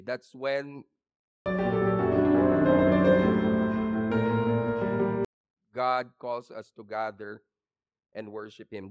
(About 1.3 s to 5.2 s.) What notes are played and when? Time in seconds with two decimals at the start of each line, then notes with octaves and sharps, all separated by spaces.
1.46 F#3 D5
1.59 A#2 G4
1.72 A4
1.81 F#3 G4
1.99 F#2 F#4
2.12 D4
2.17 G3
2.25 D4
2.34 F#2 C4
2.51 D#3 D4
2.66 F#2 C5
2.79 C5
2.87 F#3 D5
3.04 G3 C5
3.23 A2
3.40 A2
3.58 A2
3.75 A2
3.93 A2
4.10 A#2 A#4
4.29 A#2
4.47 A#2
4.64 A#2
4.81 G3
5.00 G3